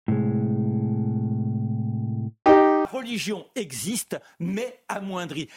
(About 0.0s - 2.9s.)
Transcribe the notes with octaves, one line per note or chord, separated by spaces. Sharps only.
A2 C3 G#3
D#4 G4